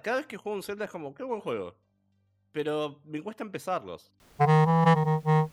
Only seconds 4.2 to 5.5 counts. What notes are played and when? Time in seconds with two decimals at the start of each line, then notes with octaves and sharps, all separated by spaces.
4.40 D3
4.46 D#3
4.66 E3
4.85 E3
4.95 D#3
5.05 D#3
5.24 D#3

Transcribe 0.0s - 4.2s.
Cada vez que juego un Zelda es como, qué buen juego. Pero me cuesta empezarlos.